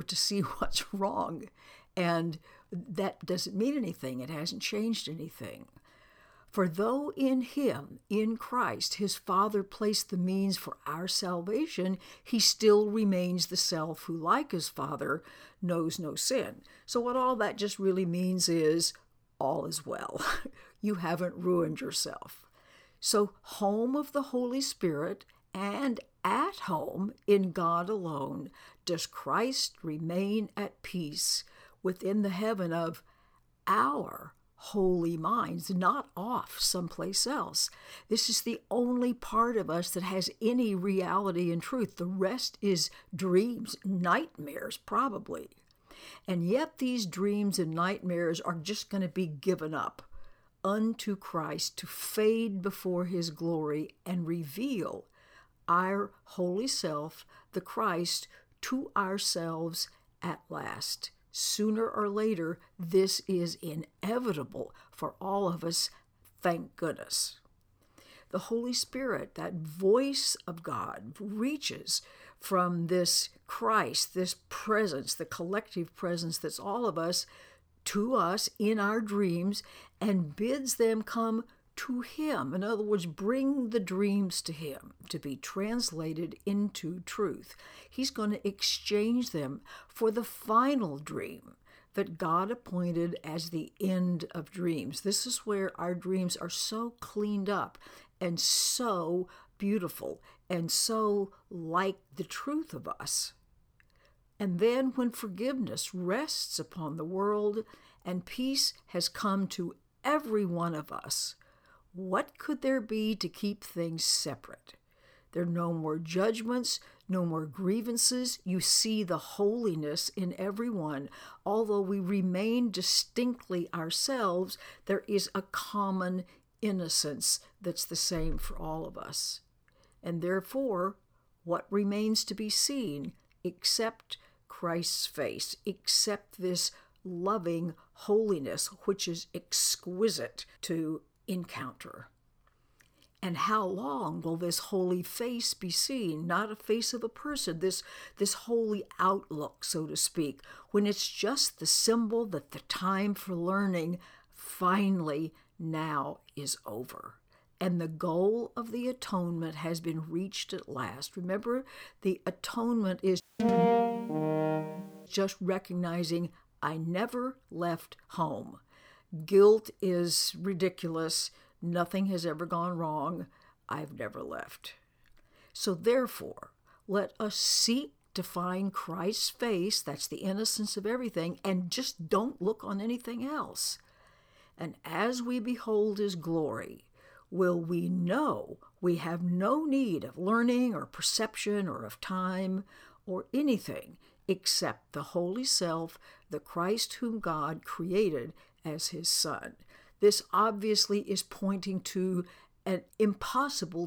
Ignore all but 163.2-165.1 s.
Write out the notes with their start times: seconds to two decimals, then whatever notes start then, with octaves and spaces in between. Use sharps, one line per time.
163.40 A3 A#3
163.49 G3
163.56 F3
163.65 G3
164.10 D#3
164.76 F3
164.80 G3